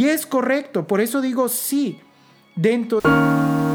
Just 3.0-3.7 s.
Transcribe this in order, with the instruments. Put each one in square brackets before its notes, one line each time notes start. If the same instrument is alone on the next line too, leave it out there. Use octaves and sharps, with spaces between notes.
[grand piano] D#3 A#3 C#4 C#6 F6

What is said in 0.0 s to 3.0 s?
es correcto, por eso digo sí, dentro